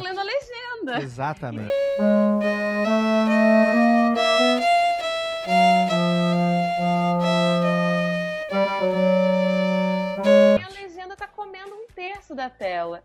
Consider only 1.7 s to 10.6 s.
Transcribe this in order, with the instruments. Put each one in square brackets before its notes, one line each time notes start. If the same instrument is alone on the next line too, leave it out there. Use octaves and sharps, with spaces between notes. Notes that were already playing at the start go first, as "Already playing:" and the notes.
Already playing: [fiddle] C#5
[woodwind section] G#3
[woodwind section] G#3 [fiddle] D#5
[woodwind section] A3 [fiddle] E5
[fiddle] D#5
[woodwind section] A3
A#3
[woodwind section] A#3 [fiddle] E5
[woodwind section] B3
[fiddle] F5
E5
[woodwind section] F#3 [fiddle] F5
[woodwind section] F3 [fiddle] E5
[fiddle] F5
[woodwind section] F3
[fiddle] E5
D#5
[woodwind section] G3 [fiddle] D5
[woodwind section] G3
F#3
[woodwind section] F#3 [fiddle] D5
[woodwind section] G3
[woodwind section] G#3 [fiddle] C#5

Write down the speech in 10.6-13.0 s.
E a legenda tá comendo um terço da tela.